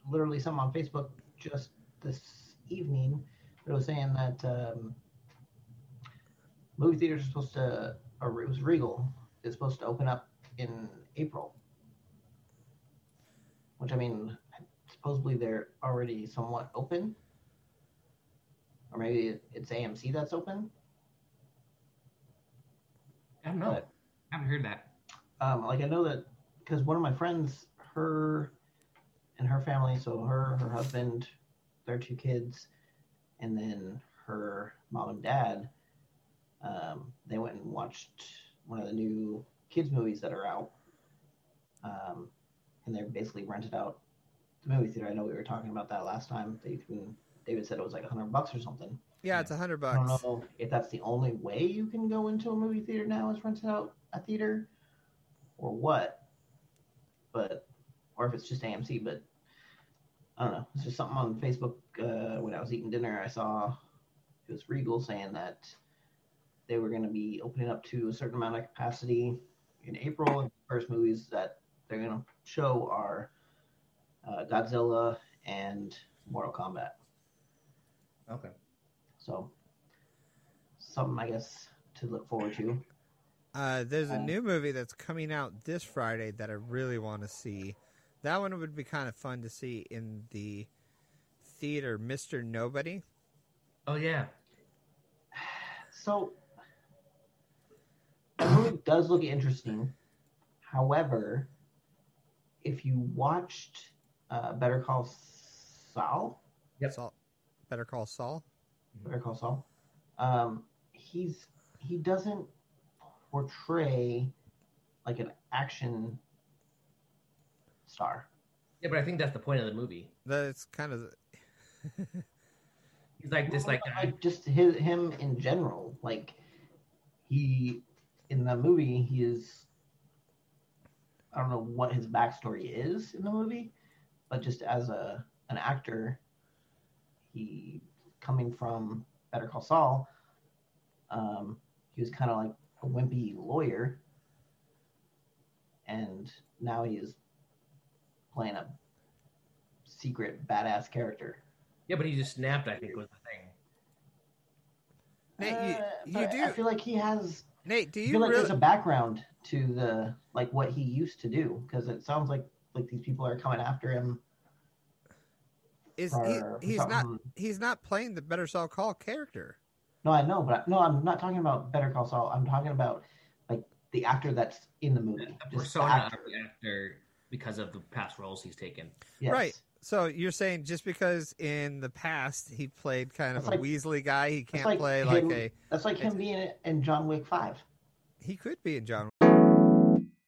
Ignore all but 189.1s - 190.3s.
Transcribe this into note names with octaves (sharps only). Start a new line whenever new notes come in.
E3 F#3 A3 B3 C#4 E4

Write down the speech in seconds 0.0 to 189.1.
literally something on Facebook just this evening. It was saying that um, movie theaters are supposed to, or it was Regal, is supposed to open up in April. Which I mean, supposedly they're already somewhat open, or maybe it's AMC that's open. I don't know. But I haven't heard that. um, like I know that because one of my friends, her and her family, so her, her husband, their two kids, and then her mom and dad, um, they went and watched one of the new kids movies that are out, um, and they basically rented out the movie theater. I know we were talking about that last time. That you can. David said it was like a hundred bucks or something. yeah, it's a hundred I don't bucks. know if that's the only way you can go into a movie theater now is rented out a theater, or what. But or if it's just AMC. But I don't know. It's just something on Facebook uh, when I was eating dinner. I saw it was Regal saying that they were going to be opening up to a certain amount of capacity in April. And the first movies that they're going to show are uh, Godzilla and Mortal Kombat. Okay. So something I guess to look forward to. Uh, there's a Uh, new movie that's coming out this Friday that I really want to see. That one would be kind of fun to see in the theater, Mister Nobody. Oh yeah. So the movie does look interesting. However, if you watched uh, Better Call Saul, Yep. Saul, Better Call Saul. Better Call Saul, um, he's he doesn't portray like an action star. Yeah, but I think that's the point of the movie. That's kind of He's like this, like guy. like just his, him in general. Like he in the movie, he is. I don't know what his backstory is in the movie, but just as a an actor, he coming from Better Call Saul, um, he was kind of like a wimpy lawyer, and now he is playing a secret badass character. Yeah, but he just snapped. I think was the thing. Uh, you, you do. I feel like he has. Nate, do I you feel like really? there's a background to the like what he used to do because it sounds like like these people are coming after him. is for- he, for he's not he's not playing the Better Saul Call character. No, I know, but I, no, I'm not talking about Better Call Saul. I'm talking about like the actor that's in the movie. The Just the persona actor. of the actor because of the past roles he's taken. Yes. Right. So you're saying just because in the past he played kind of That's a like- Weasley guy, he can't like play him, like a That's like him being in John Wick Five. he could be in John